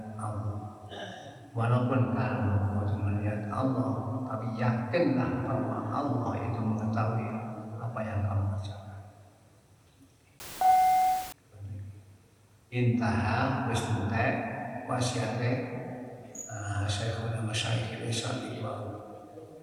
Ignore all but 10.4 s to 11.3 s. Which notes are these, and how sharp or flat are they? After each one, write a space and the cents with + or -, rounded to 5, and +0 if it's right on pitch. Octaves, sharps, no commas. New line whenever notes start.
F#5 +10